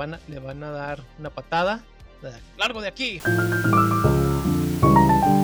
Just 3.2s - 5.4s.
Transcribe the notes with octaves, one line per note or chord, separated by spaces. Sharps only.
A2 F3 G6
F6
G6
A2 E3 G3 F6
D6
E6
D6
C#2 C#3 F3
F2 D3 F3
C#2 C#3 E3 G3 C#6
A#5
A5
D3 G3 G5